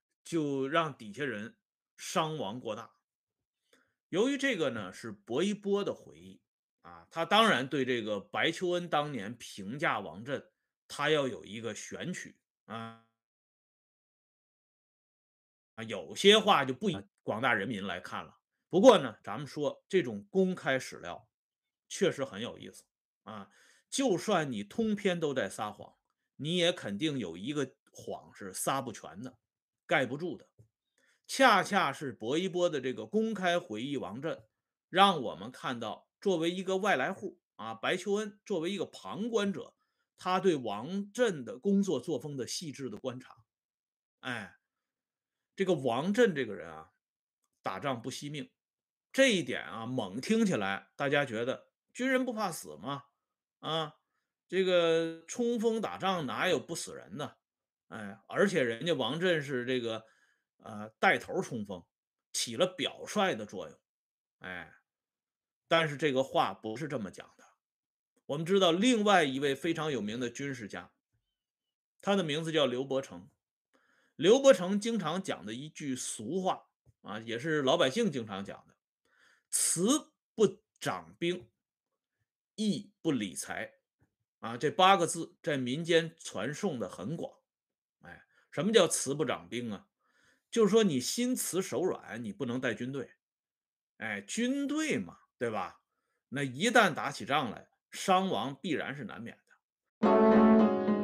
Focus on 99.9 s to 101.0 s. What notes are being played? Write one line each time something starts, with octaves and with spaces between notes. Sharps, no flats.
G#3 A3 C#4 F#4
G#3 C#4 F#4
G#3 C#4 F#4
G#3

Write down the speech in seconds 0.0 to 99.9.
就让底下人伤亡过大。由于这个呢是薄一波的回忆啊，他当然对这个白求恩当年评价王震，他要有一个选取啊啊，有些话就不以广大人民来看了。不过呢，咱们说这种公开史料确实很有意思啊，就算你通篇都在撒谎，你也肯定有一个谎是撒不全的，盖不住的。恰恰是薄一波的这个公开回忆王震，让我们看到作为一个外来户啊，白求恩作为一个旁观者，他对王震的工作作风的细致的观察。哎，这个王震这个人啊，打仗不惜命，这一点啊，猛听起来大家觉得军人不怕死吗？啊，这个冲锋打仗哪有不死人的？哎，而且人家王震是这个。呃，带头冲锋，起了表率的作用，哎，但是这个话不是这么讲的。我们知道，另外一位非常有名的军事家，他的名字叫刘伯承。刘伯承经常讲的一句俗话啊，也是老百姓经常讲的：“慈不掌兵，义不理财。”啊，这八个字在民间传颂的很广。哎，什么叫慈不掌兵啊？就是说，你心慈手软，你不能带军队。哎，军队嘛，对吧？那一旦打起仗来，伤亡必然是难免的。